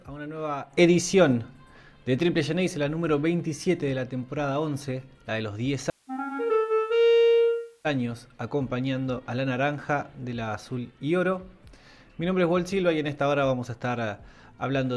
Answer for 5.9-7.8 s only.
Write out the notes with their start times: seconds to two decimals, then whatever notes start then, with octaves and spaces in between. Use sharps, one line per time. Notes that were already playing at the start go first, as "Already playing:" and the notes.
6.09 C4
6.18 C#4
6.30 C#4
6.39 A#4
6.50 A4
6.70 A4
6.91 A#4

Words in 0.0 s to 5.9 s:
a una nueva edición de Triple Geneise, la número 27 de la temporada 11, la de los 10